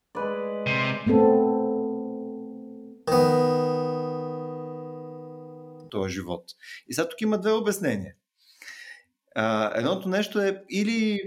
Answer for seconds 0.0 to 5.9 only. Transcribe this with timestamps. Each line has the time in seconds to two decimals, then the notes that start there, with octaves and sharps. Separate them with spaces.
0.15 G#3 B4 D5
0.66 C3
1.07 A3 B3 C4 A4
3.08 D#3 B3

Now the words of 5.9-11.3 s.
този живот. И сега тук има две обяснения. А, едното нещо е или